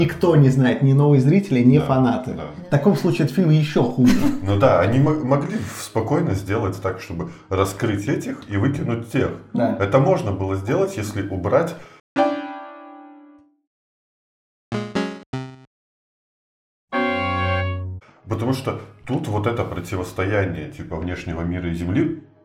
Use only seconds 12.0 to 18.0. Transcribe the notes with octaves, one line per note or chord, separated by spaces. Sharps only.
C#4 D4 E4 D5 G5
A#2 G#3
F#3 G#3 C#4
C3
F#2 B3 C#4 F#4 C5 C#5 F5 G5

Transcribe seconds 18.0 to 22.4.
потому что тут вот это противостояние типа внешнего мира и Земли,